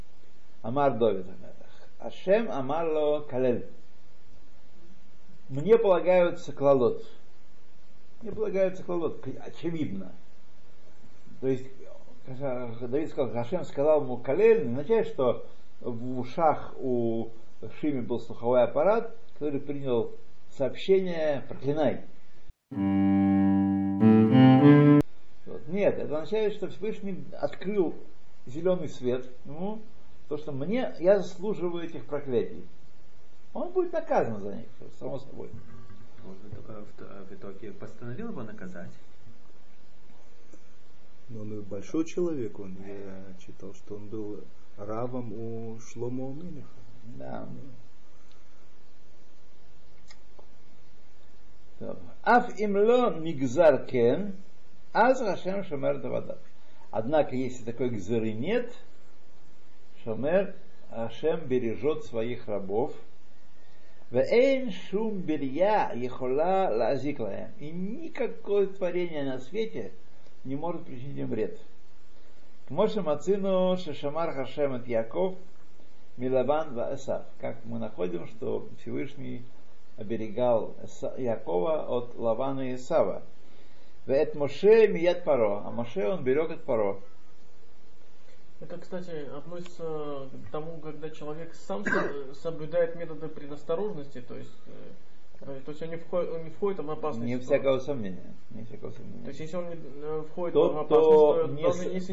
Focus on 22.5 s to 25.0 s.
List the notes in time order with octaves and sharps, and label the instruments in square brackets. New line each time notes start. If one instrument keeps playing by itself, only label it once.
[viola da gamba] G2
A2
C3
D3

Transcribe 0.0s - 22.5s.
Амар Довид Ашем Амарло Калель. Мне полагаются клалот. Мне полагаются клалот, очевидно. То есть, Давид сказал, Хашем сказал ему Калель, означает, что в ушах у Шими был слуховой аппарат, который принял сообщение «проклинай».